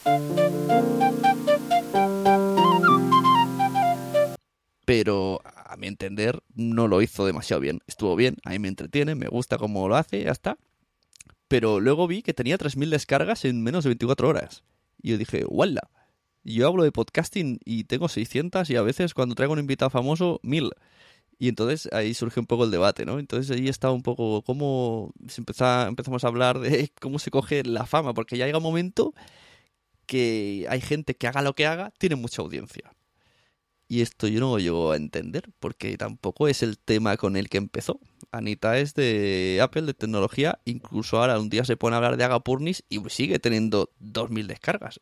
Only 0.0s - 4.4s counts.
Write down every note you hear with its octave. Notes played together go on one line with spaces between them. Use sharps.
D3 F5
F3
D5
D3
A#3 F5
C4
G5
G5
D5
F5
G3 G5
G3 G5
F3 A#5
C6
A#5
F6
C3 D6
C6
C6
A#5
G5
G5
F5
D5